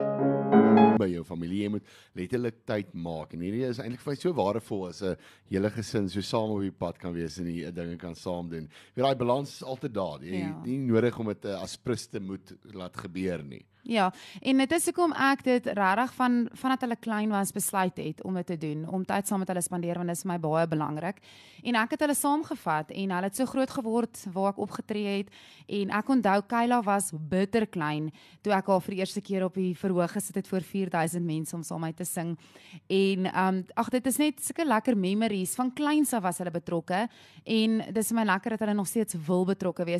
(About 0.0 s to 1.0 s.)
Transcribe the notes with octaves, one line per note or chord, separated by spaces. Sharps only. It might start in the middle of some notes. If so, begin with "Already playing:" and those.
Already playing: C#3 G#3 C#4 D#5
C#3 G#3 C#4
A2 G#3 C#4 F#5
G#5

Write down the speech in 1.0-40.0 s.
by jou familie. Jy moet letterlik tyd maak en hierdie is eintlik vir my so waardevol as 'n hele gesin so saam op die pad kan wees en die dinge kan saam doen. Weet daai balans is altyd daar. Jy ja. nie nodig om dit eh, as priste moet laat gebeur nie. Ja, en dit is hoekom ek dit regtig van vandat hulle klein was besluit het om dit te doen, om tyd saam met hulle spandeer want dit is vir my baie belangrik. En ek het hulle saamgevat en hulle het so groot geword waar ek opgetree het en ek onthou Kayla was bitter klein toe ek haar vir die eerste keer op die verhoog gesit het voor 4000 mense om saam met my te sing. En ehm um, ag dit is net sulke lekker memories van kleins af was hulle betrokke en dis vir my lekker dat hulle nog steeds wil betrokke wees.